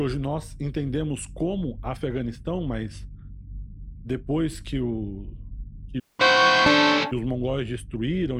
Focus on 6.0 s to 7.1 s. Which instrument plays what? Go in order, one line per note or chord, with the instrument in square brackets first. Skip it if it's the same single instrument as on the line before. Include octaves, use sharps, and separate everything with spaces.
[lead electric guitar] E4 F#4 [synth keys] C5 [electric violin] C#6 G6
[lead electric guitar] C#4 A4 [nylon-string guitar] D4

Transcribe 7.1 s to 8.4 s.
os mongóis destruíram